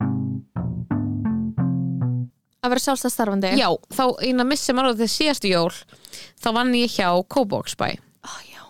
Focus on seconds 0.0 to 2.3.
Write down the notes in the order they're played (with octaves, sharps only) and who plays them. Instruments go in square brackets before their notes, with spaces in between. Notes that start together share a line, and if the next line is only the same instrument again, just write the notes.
[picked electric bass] G#2 C3
E1 A#1
D2 G#2 B3 D4
F1 C#2 A3
C3 F3 C4
B2